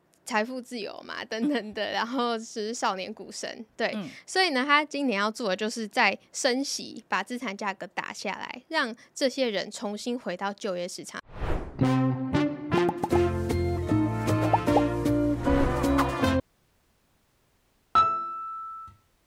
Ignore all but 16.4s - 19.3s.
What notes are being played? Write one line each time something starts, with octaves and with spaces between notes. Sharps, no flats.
E6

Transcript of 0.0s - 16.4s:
财富自由嘛等等的，然后是少年股神。对，所以呢，他今年要做的就是在升息，把资产价格打下来，让这些人重新回到就业市场。